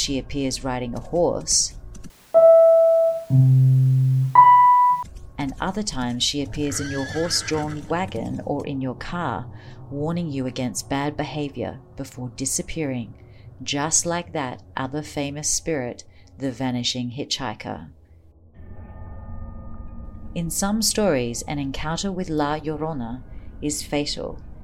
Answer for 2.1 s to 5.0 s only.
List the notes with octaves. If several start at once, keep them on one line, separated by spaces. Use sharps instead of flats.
E5
C3
B5